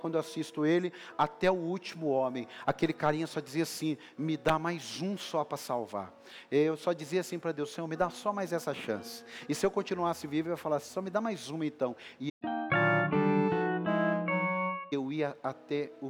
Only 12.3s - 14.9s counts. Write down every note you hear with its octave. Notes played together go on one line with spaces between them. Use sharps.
A#3 D#4 G5
A#2 D3 D#3 F#3 C#5 F5 A5
G3 D4 A4
F3 D#4 F#4 B4
G#3 E4
F#3 C#5